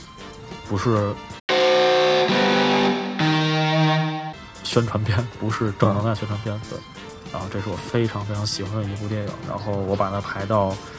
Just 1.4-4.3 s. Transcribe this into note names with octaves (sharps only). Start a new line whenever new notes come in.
F#4 C5
G3 B3
D#3